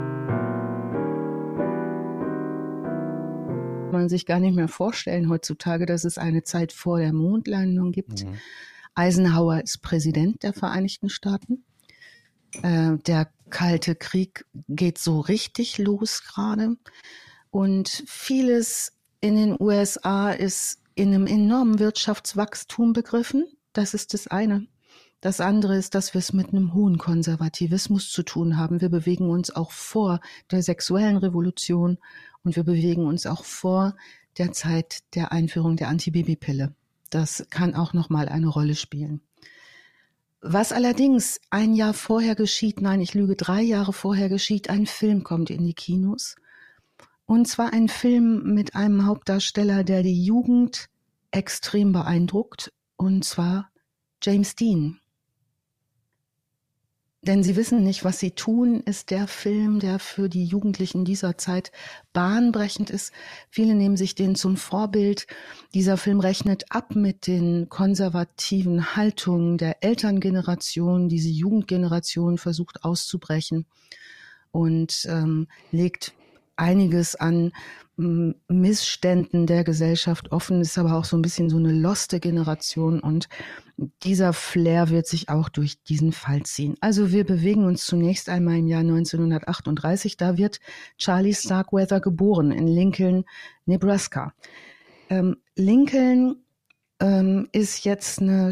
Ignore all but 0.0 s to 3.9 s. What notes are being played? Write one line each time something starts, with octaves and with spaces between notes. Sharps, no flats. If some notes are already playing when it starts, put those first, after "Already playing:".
Already playing: C3 D#3
A#2 F#3 B3 E4
D#3 G3 A#3 C#4
E3 G3 B3 D4 F#4
D#3 G3 C4 D#4 F#4
D#3 F#3 B3 E4
C3 F3 A#3